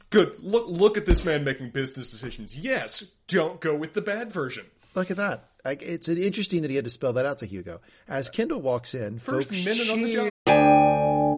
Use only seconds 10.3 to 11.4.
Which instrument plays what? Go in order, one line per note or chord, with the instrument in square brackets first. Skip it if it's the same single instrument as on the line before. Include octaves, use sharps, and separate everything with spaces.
[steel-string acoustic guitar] D2 D4 G5 G#5